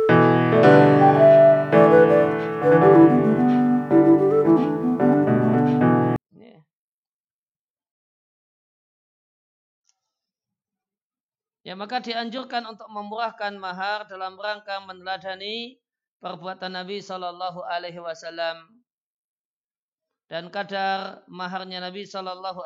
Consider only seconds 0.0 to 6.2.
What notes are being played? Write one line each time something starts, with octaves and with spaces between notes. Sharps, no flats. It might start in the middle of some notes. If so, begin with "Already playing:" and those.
Already playing: A4
B2 E3
A3 D5
D3 G3 B4
G5
G5
E5
E3 A3 D5
B4
D5
D3 B4
E3
D3 G3 G4
E4
B3
A3
B3
D3 G3 E4
E4
G4
A4
E3 A3 E4
B3
D4
B3
D3 G3 B3
D4
B2 A3
A3
D3 B3
B2 E3